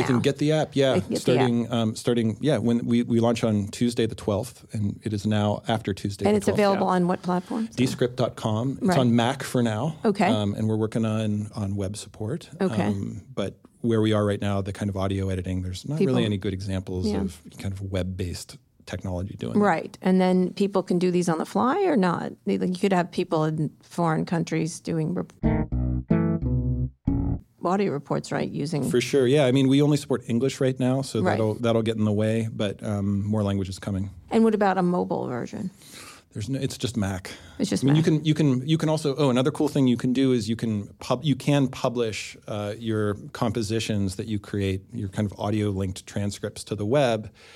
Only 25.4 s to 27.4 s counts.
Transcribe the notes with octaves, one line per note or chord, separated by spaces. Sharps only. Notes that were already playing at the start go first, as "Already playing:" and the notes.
D1 A#1 D#3 A3
B1
F#2 E3 A3
C2 B2
E1 A#1 C#4